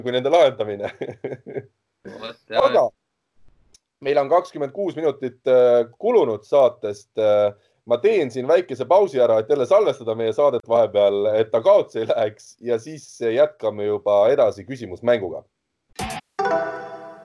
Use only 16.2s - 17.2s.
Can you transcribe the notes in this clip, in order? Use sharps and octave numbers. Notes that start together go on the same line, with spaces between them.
G4
B4
E4